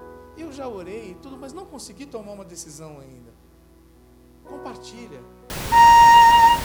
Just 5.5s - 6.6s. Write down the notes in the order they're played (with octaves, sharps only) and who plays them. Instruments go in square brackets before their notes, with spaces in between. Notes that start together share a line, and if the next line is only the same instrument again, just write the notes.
[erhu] A#5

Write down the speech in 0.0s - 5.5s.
Eu já orei e tudo, mas não consegui tomar uma decisão ainda. Compartilha.